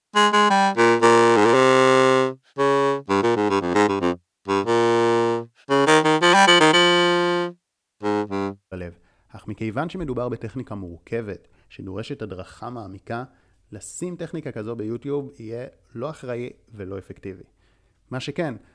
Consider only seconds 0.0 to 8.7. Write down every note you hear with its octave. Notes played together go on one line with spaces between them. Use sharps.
G#3
G#3
G3
A#2
A#2
G#2
A#2
C3
C#3
G2
A#2
G#2
G2
F2
G#2
G2
F2
G2
A#2
C#3
D#3
D#3
F3
G3
F3
D#3
F3
G#2
G2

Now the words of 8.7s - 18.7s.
הלב. אך מכיוון שמדובר בטכניקה מורכבת, שדורשת הדרכה מעמיקה, לשים טכניקה כזו ביוטיוב יהיה לא אחראי ולא אפקטיבי. מה שכן,